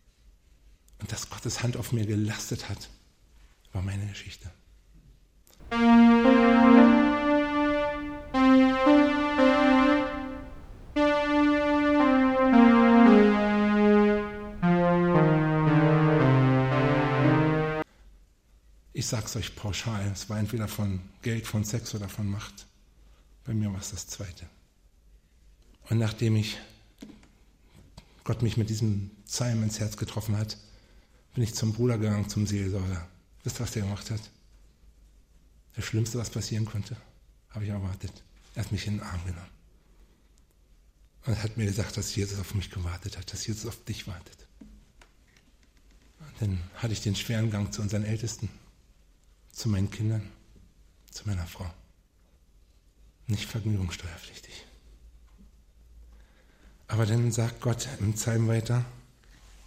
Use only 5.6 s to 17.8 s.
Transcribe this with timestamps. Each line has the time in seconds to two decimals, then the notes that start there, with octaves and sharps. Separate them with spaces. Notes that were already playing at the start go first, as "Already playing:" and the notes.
5.71 A#3
6.24 C4
6.77 D4
8.34 C4
8.86 D4
9.38 C4
10.96 D4
11.99 C4
12.52 A#3
13.05 G#3
14.62 F3
15.14 D#3
15.66 D3
16.19 C3
16.71 D3
17.23 D#3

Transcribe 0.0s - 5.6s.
Und dass Gottes Hand auf mir gelastet hat, war meine Geschichte.